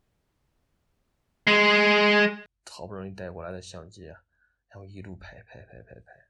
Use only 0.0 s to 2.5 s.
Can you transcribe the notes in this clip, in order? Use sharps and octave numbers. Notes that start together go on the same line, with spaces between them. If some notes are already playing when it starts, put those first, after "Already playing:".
G#3